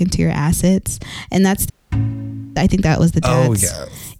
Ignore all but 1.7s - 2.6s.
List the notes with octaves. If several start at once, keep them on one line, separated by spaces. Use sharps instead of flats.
A2 C#4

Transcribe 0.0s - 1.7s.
into your assets, and that's